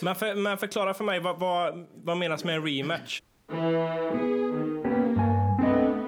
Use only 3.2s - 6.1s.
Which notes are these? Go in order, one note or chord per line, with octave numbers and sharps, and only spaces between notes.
E3
B3 G#4
D#3
A#3 B3 C#4 G4
G2 G#5
A3 B3 C4 D4 D#5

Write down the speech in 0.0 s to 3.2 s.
Men, för, men förklara för mig, vad, vad, vad menas med en rematch?